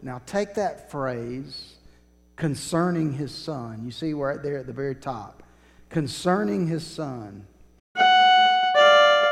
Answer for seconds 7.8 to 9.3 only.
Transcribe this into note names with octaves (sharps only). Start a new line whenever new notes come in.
F#5
D5 F5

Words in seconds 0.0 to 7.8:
Now take that phrase, concerning his son. You see right there at the very top concerning his son.